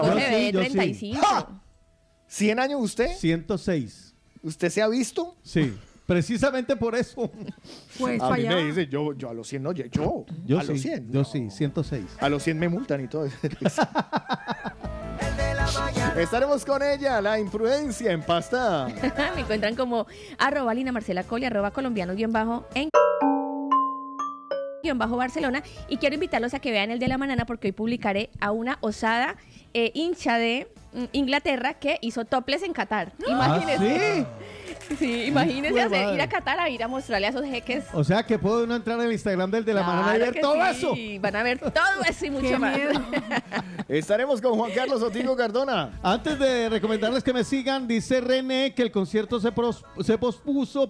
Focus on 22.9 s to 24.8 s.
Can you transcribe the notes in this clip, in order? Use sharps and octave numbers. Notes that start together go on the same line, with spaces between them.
A#4 B4 C#5 D5 B5 C#6
C#4 A5
C6
D6
C#5